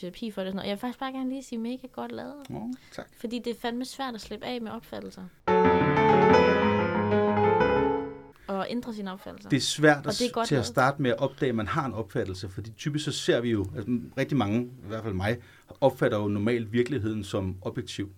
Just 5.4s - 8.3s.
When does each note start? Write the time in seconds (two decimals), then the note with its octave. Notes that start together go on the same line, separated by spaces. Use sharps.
5.47 F#3 A4
5.64 F2
5.81 D3
5.96 A3 A4
6.09 F#3 G#4
6.22 A4
6.29 F2 B4
6.46 G#3
6.62 G#2
6.79 F3
6.95 G#2
7.11 G#3
7.28 G#2
7.37 G#4
7.44 F3 A4
7.60 C#2 B4
7.69 G#4
7.76 C#3 A4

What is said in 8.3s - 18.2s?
og ændre sine opfattelser. Det er svært Og at, det er godt til at starte med at opdage, at man har en opfattelse, fordi typisk så ser vi jo, altså rigtig mange, i hvert fald mig, opfatter jo normalt virkeligheden som objektiv.